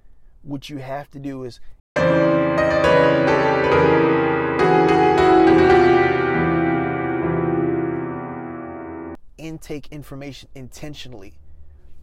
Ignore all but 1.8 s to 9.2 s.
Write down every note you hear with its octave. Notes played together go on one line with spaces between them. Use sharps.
F2 C#3 E3 C5 D5
D#5
D5
F2 C#3 E3 B4 C#5
G4 A4
B4
F2 C#3 E3 G#4 A#4
F2 C#3 E3 F#4 G#4
F#4 G#4
E4 F#4
E2 C3 E3 G4
F#4
F4 G4
E2 C3 E3
E2 C3 E3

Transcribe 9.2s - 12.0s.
intake information intentionally.